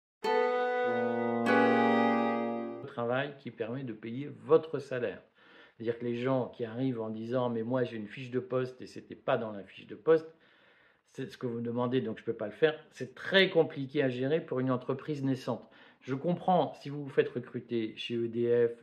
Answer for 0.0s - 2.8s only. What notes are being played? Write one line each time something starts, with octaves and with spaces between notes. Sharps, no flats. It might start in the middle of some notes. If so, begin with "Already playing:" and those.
B3 A4
A#2
C#4 G4 G#4 B4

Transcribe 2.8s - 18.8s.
travail qui permet de payer votre salaire. C'est-à-dire que les gens qui arrivent en disant mais moi j'ai une fiche de poste et c'était pas dans la fiche de poste, c'est ce que vous demandez donc je ne peux pas le faire. C'est très compliqué à gérer pour une entreprise naissante. Je comprends si vous vous faites recruter chez EDF,